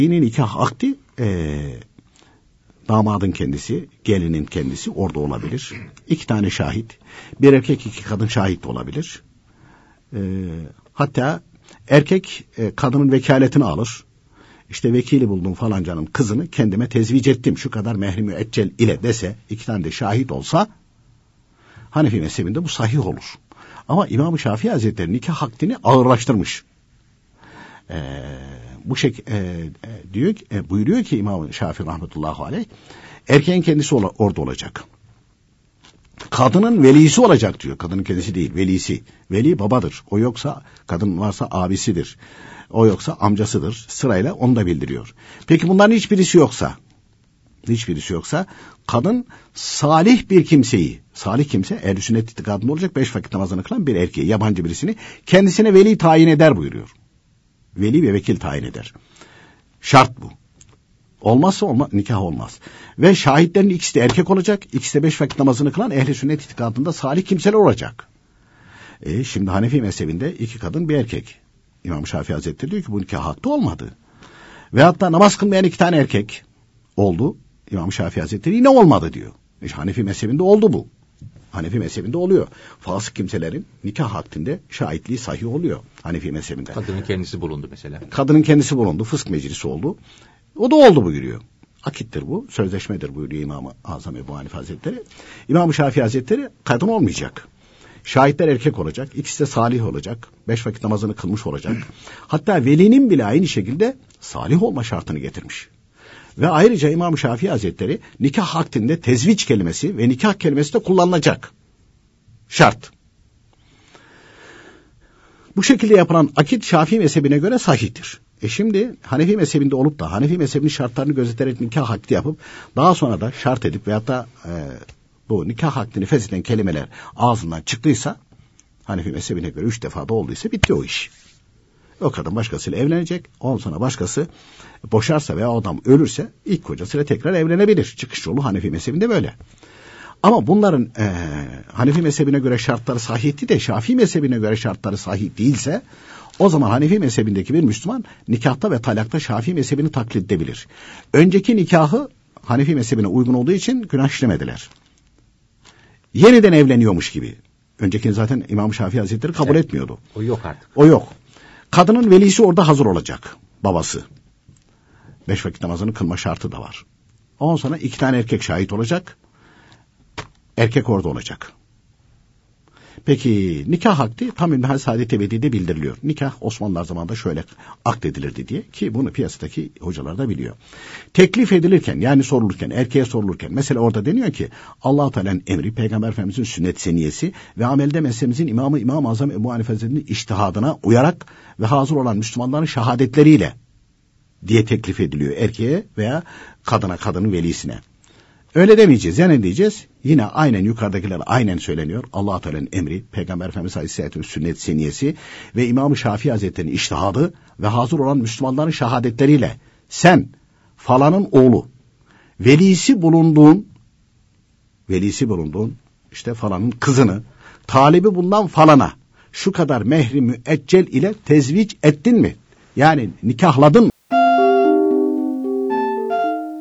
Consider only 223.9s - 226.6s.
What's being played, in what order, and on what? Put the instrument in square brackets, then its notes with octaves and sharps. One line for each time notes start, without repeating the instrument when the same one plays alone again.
[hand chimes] C4 [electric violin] F5
[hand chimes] G4
D#4
C4
C4
G4
[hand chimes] A#3 [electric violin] A5
[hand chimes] A4
[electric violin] F5
[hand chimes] D#4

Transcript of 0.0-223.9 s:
dini nikah akdi e, damadın kendisi, gelinin kendisi orada olabilir. İki tane şahit, bir erkek iki kadın şahit olabilir. E, hatta erkek e, kadının vekaletini alır. İşte vekili buldum falancanın kızını kendime tezvic ettim şu kadar mehri müeccel ile dese iki tane de şahit olsa Hanefi mezhebinde bu sahih olur. Ama İmam-ı Şafii Hazretleri nikah hakkını ağırlaştırmış. Ee, bu şey e, diyor e, buyuruyor ki İmam Şafii rahmetullahi aleyh erkeğin kendisi ola, orada olacak. Kadının velisi olacak diyor. Kadının kendisi değil, velisi. Veli babadır. O yoksa kadın varsa abisidir. O yoksa amcasıdır. Sırayla onu da bildiriyor. Peki bunların hiçbirisi yoksa hiçbirisi yoksa kadın salih bir kimseyi salih kimse ehl sünnet itikadında olacak beş vakit namazını kılan bir erkeği yabancı birisini kendisine veli tayin eder buyuruyor. Veli ve vekil tayin eder. Şart bu. Olmazsa olma, nikah olmaz. Ve şahitlerin ikisi de erkek olacak. ikisi de beş vakit namazını kılan ehli sünnet itikadında salih kimseler olacak. E, şimdi Hanefi mezhebinde iki kadın bir erkek. İmam Şafii Hazretleri diyor ki bu nikah haklı olmadı. Ve hatta namaz kılmayan iki tane erkek oldu. İmam Şafii Hazretleri yine olmadı diyor. İşte Hanefi mezhebinde oldu bu. Hanefi mezhebinde oluyor. Fasık kimselerin nikah hakkında şahitliği sahih oluyor Hanefi mezhebinde. Kadının kendisi bulundu mesela. Kadının kendisi bulundu. Fısk meclisi oldu. O da oldu buyuruyor. Akittir bu. Sözleşmedir buyuruyor İmam-ı Azam Ebu Hanife Hazretleri. İmam-ı Şafii Hazretleri kadın olmayacak. Şahitler erkek olacak. ikisi de salih olacak. Beş vakit namazını kılmış olacak. Hatta velinin bile aynı şekilde salih olma şartını getirmiş. Ve ayrıca İmam Şafii Hazretleri nikah akdinde tezviç kelimesi ve nikah kelimesi de kullanılacak. Şart. Bu şekilde yapılan akit Şafii mezhebine göre sahihtir. E şimdi Hanefi mezhebinde olup da Hanefi mezhebinin şartlarını gözeterek nikah akdi yapıp daha sonra da şart edip veyahut da e, bu nikah akdini fesheden kelimeler ağzından çıktıysa Hanefi mezhebine göre üç defa da olduysa bitti o iş. O kadın başkasıyla evlenecek. Ondan sonra başkası boşarsa veya adam ölürse ilk kocasıyla tekrar evlenebilir. Çıkış yolu Hanefi mezhebinde böyle. Ama bunların e, Hanefi mezhebine göre şartları sahihti de Şafii mezhebine göre şartları sahih değilse o zaman Hanefi mezhebindeki bir Müslüman nikahta ve talakta Şafii mezhebini taklit edebilir. Önceki nikahı Hanefi mezhebine uygun olduğu için günah işlemediler. Yeniden evleniyormuş gibi. Öncekini zaten İmam Şafii Hazretleri kabul evet. etmiyordu. O yok artık. O yok. Kadının velisi orada hazır olacak. Babası. Beş vakit namazını kılma şartı da var. Ondan sonra iki tane erkek şahit olacak. Erkek orada olacak. Peki nikah akdi tam İlmihal Saadet Ebedi'de bildiriliyor. Nikah Osmanlılar zamanında şöyle akdedilirdi diye ki bunu piyasadaki hocalar da biliyor. Teklif edilirken yani sorulurken erkeğe sorulurken mesela orada deniyor ki allah Teala'nın emri Peygamber Efendimizin sünnet seniyesi ve amelde mezhebimizin imamı İmam-ı Azam Ebu Hanife Hazretleri'nin iştihadına uyarak ve hazır olan Müslümanların şehadetleriyle diye teklif ediliyor erkeğe veya kadına kadının velisine. Öyle demeyeceğiz. Yani diyeceğiz? Yine aynen yukarıdakiler aynen söyleniyor. allah Teala'nın emri, Peygamber Efendimiz Aleyhisselatü'nün sünnet seniyesi ve İmam-ı Şafii Hazretleri'nin iştihadı ve hazır olan Müslümanların şehadetleriyle sen falanın oğlu, velisi bulunduğun, velisi bulunduğun işte falanın kızını, talibi bundan falana şu kadar mehri müeccel ile tezvic ettin mi? Yani nikahladın